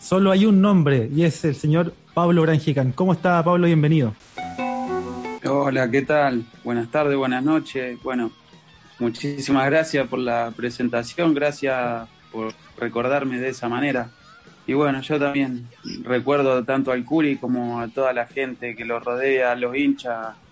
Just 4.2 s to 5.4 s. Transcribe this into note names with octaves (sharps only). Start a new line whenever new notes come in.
F2 F#5
B3 C5 F#5 G5
F2 F#4
B3
A4